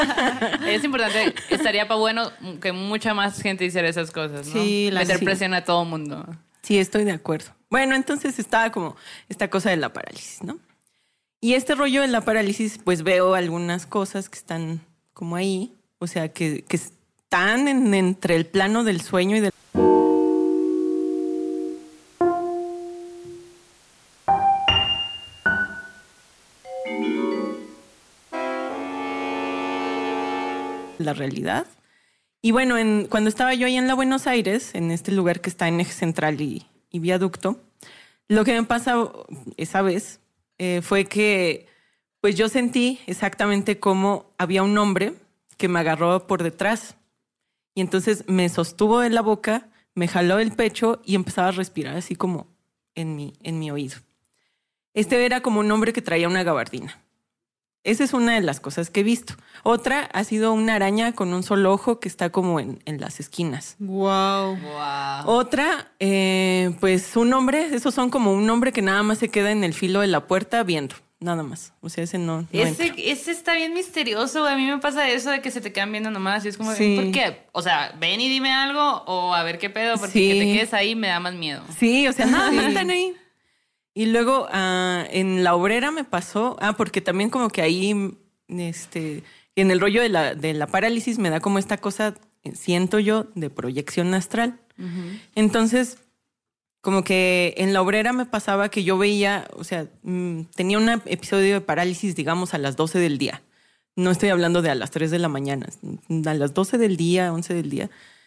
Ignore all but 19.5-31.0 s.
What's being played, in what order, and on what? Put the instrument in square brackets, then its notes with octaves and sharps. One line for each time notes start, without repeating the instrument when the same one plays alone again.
[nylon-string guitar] A#3 D#4 F#4 A#4 A5
[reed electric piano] F4
[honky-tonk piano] G5
F7
F#6
[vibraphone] C5 F#5
A3 A#3 D#4 G4
A#3 B3 D#4 F4 F#4 A4
A#3 G4 C#5 B5 C#6 D#6
G#3 D#4 F#4 A4 C5
[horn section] C4 E4 F#4 D#5 F5
F#2 A#2 A3 C#4 A4 D5